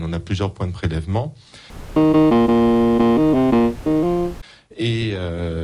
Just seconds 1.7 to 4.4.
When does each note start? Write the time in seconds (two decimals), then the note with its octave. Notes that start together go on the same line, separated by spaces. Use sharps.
1.96 D#3
2.13 D#3
2.31 A#2
2.48 A#2
2.99 A#2
3.17 D#3
3.34 C3
3.52 A#2
3.86 D#3
4.03 F3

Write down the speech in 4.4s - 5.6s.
Et